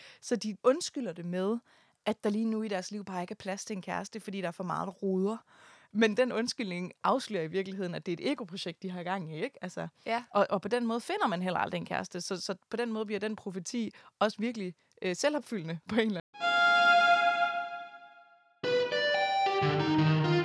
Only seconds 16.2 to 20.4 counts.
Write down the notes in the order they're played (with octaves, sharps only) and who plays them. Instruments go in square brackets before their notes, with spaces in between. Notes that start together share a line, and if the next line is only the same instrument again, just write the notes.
[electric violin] F5 G#5
[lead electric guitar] B4
D5
G5
G4
D3
D#4
D#3
F4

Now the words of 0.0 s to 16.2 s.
Så de undskylder det med, at der lige nu i deres liv bare ikke er plads til en kæreste, fordi der er for meget der roder. Men den undskyldning afslører i virkeligheden, at det er et ego-projekt, de har gang i. Ikke? Altså, Ja. og, og på den måde finder man heller aldrig en kæreste. Så, så på den måde bliver den profeti også virkelig øh, selvopfyldende på en eller